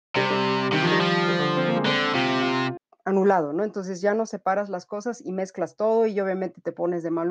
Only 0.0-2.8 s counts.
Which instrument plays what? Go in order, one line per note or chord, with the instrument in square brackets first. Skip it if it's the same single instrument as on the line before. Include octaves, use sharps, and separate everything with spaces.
[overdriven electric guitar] C3 [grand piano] G3
[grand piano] G3
[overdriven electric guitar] C3 [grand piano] D#3
[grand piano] F3
[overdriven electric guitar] D#3 [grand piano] G3
[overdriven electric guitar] F3
[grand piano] G3
D3
C4
A#3
G#3
[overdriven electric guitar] D3 [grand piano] C4
[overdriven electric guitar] C3 [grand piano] F4
[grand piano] F4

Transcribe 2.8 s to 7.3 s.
anulado, ¿no? Entonces ya no separas las cosas y mezclas todo y obviamente te pones de mal